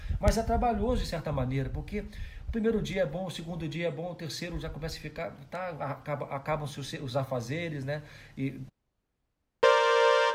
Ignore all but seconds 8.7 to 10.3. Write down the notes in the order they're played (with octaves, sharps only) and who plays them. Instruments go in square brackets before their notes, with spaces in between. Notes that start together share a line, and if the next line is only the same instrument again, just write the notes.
[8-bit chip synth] A#4 C5 D5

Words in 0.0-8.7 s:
mas é trabalhoso de certa maneira, porque primeiro dia é bom, o segundo dia é bom, o terceiro já começa a ficar, tá, acaba, acabam-se os, os afazeres, né? E,